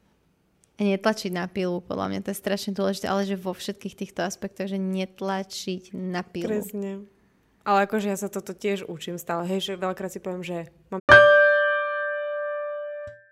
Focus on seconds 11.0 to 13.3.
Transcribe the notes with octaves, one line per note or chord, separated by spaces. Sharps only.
D5 G6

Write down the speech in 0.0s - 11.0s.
netlačiť na pilu, podľa mňa to je strašne dôležité, ale že vo všetkých týchto aspektoch, že netlačiť na pilu. Presne. Ale akože ja sa toto tiež učím stále, hej, že veľakrát si poviem, že mám